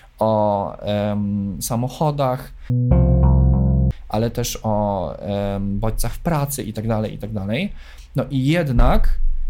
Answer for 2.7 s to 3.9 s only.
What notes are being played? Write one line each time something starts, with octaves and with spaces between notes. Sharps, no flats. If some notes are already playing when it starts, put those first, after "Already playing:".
Already playing: B2
C2 F3
C2
C2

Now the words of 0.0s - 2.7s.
o samochodach,